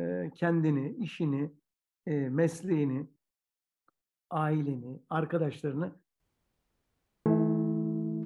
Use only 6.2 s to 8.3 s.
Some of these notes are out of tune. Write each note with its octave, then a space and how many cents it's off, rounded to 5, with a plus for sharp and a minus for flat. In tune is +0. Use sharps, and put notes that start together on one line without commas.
D#3 +45 A3 -30 E4 +0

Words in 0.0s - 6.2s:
kendini, işini, e, mesleğini, aileni, arkadaşlarını